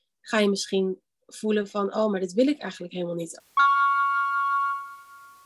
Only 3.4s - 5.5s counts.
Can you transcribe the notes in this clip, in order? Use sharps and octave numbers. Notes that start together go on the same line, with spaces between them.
C#6 F6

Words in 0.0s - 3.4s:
ga je misschien voelen van, oh, maar dit wil ik eigenlijk helemaal niet.